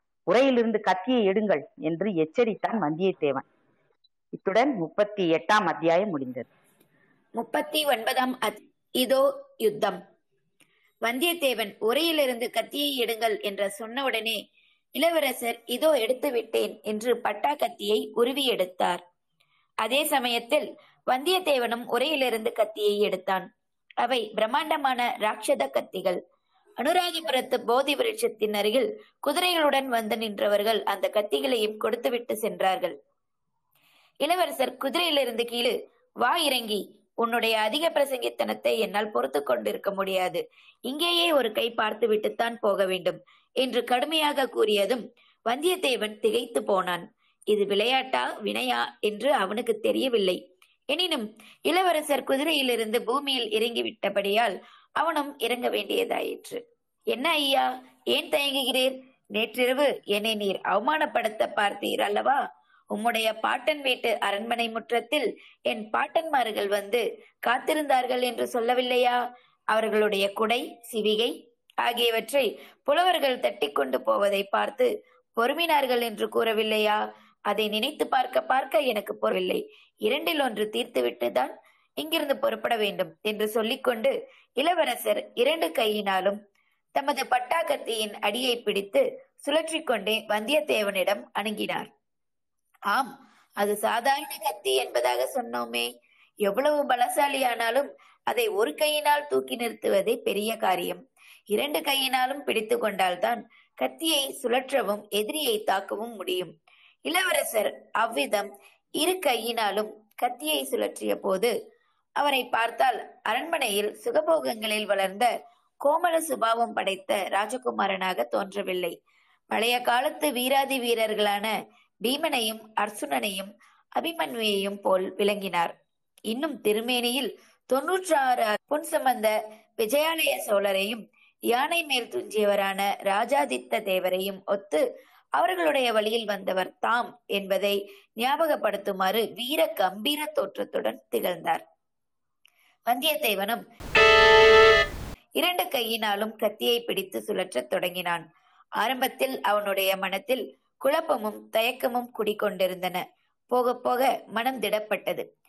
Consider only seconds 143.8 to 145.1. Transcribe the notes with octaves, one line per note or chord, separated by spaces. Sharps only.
G#4 A4 D5 E5